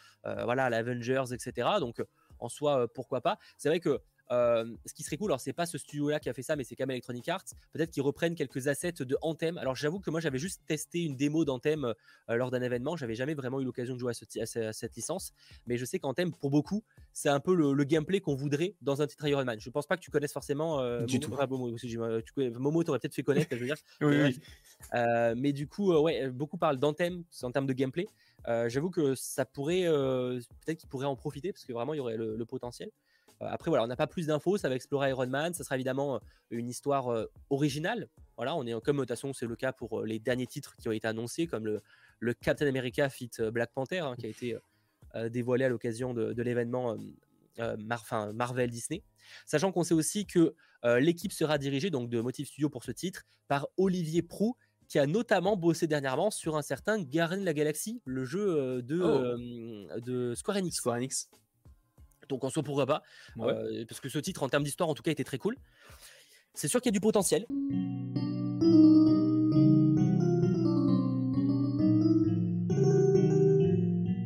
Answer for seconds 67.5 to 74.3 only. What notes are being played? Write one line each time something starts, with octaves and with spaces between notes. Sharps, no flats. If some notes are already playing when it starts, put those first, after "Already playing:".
Already playing: C#4
B2 F#3
B2 F#3 D4
A#2 F#3 E4
D#4
D4
D#4
B2 G3 D#4
C#3 E3 G3 D#4
C3 E3 G3 F#4
F4
B2 F#3 F4
E4
D4
C#4
B2 F#3 C4
B2 G3 C#4
D4
D4
A#2 F#3 D#4
E4
A2 F3
C#3 E3 G3 F#4
G4
F#4
G4
F#4
C3 D#3 F#3 F#4
G4
A2 F3
A#2 F#3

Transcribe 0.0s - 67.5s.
voilà, à la Avengers, etc. Donc, en soi, pourquoi pas. C'est vrai que euh, ce qui serait cool, alors c'est pas ce studio-là qui a fait ça, mais c'est quand même Electronic Arts. Peut-être qu'ils reprennent quelques assets de Anthem. Alors j'avoue que moi j'avais juste testé une démo d'Anthem euh, lors d'un événement. J'avais jamais vraiment eu l'occasion de jouer à, ce, à, ce, à, cette licence, mais je sais qu'Anthem, pour beaucoup, c'est un peu le, le, gameplay qu'on voudrait dans un titre Iron Man. Je pense pas que tu connaisses forcément euh, du Momo, tout. Ah, Momo, aussi, tu connais, Momo t'aurais peut-être fait connaître, je veux dire. oui, oui. Mais du coup, ouais, beaucoup parlent d'Anthem en termes de gameplay. J'avoue que ça pourrait, peut-être qu'ils pourraient en profiter parce que vraiment il y aurait le, le potentiel. Après, voilà, on n'a pas plus d'infos. Ça va explorer Iron Man. Ça sera évidemment une histoire originale. Voilà, on est comme de toute façon, c'est le cas pour les derniers titres qui ont été annoncés, comme le, le Captain America fit Black Panther, hein, qui a été dévoilé à l'occasion de, l'événement Marvel Disney. Sachant qu'on sait aussi que l'équipe sera dirigée, donc de Motive Studio pour ce titre, par Olivier Prou, qui a notamment bossé dernièrement sur un certain Garen de la Galaxie, le jeu euh, de, oh. euh, de Square Enix. Square Enix. Donc en soi, pourquoi pas euh, Parce que ce titre, en termes d'histoire, en tout cas, était très cool. C'est sûr qu'il y a du potentiel.